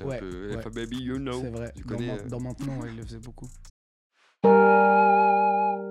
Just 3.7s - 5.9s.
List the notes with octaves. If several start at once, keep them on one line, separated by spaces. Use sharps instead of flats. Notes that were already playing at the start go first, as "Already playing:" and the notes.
G3 A#4 G#5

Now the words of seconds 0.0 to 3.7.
un peu. Eh. Fababi, you know. C'est vrai. Tu Dans, connais, Main- euh, dans maintenant, il le faisait beaucoup.